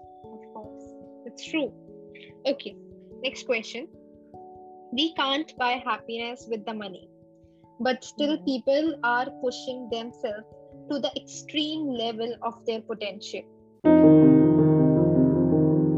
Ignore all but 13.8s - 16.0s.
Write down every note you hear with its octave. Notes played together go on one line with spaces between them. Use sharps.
F2 D#4
D#3
C3
F2
D#3
C3
F2
C3
F2
D#3
F2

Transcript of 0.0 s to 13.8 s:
of course. It's true. Okay, next question. We can't buy happiness with the money, but still mm-hmm. people are pushing themselves to the extreme level of their potential.